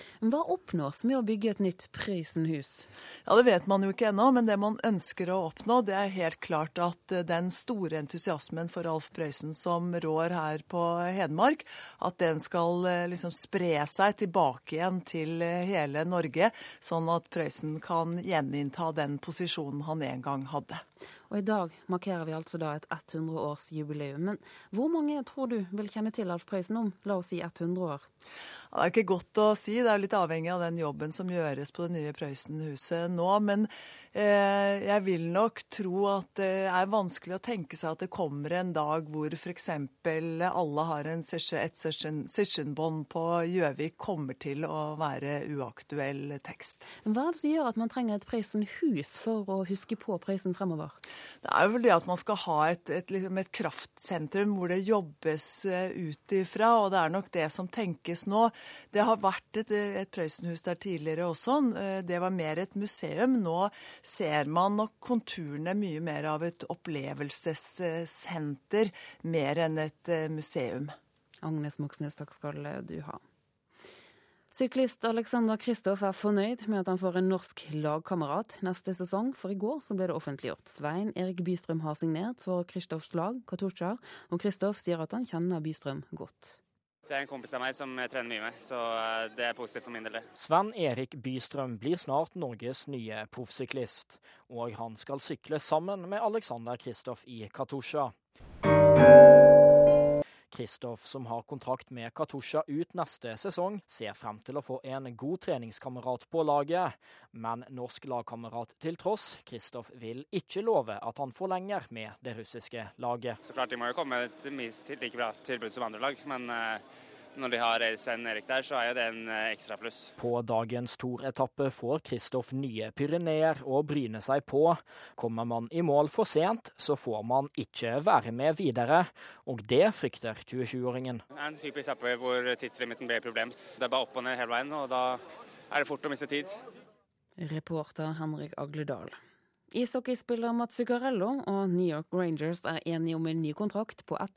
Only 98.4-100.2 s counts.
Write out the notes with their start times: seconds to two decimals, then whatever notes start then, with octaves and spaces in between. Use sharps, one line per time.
98.63 G2 D#3 C#6
98.96 D3 B3 C4 D4 G#5
99.87 F4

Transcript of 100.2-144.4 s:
Kristoff, som har kontrakt med Katusha ut neste sesong, ser frem til å få en god treningskamerat på laget. Men norsk lagkamerat til tross, Kristoff vil ikke love at han forlenger med det russiske laget. Så klart de må jo komme med et minst like bra tilbud som andre lag, men uh når de har Sven Erik der, så er jo det en eh, ekstra pluss. På dagens Tour-etappe får Kristoff nye Pyreneer å bryne seg på. Kommer man i mål for sent, så får man ikke være med videre, og det frykter 27-åringen. Det er en typisk etappe hvor tidslimiten blir et problem. Det er bare opp og ned hele veien, og da er det fort å miste tid. Reporter Henrik Agledal. Ishockeyspiller Mats Zuccarello og New York Rangers er enige om en ny kontrakt på ett